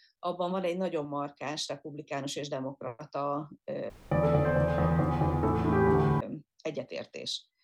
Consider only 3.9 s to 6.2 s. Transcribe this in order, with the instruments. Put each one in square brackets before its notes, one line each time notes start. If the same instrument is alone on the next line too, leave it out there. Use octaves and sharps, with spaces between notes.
[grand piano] E2 D5
A4
E2 D5
C5
E2
E2
E2
E2
A2 A4
A2
G4
D2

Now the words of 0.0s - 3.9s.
abban van egy nagyon markáns republikánus és demokrata